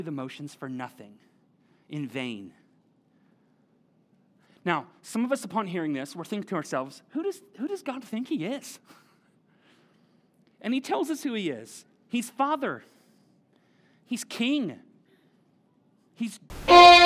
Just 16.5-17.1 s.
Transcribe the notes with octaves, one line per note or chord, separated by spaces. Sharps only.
F4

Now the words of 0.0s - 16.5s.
the motions for nothing, in vain. Now, some of us, upon hearing this, we're thinking to ourselves, who does, who does God think He is? And He tells us who He is He's Father, He's King, He's,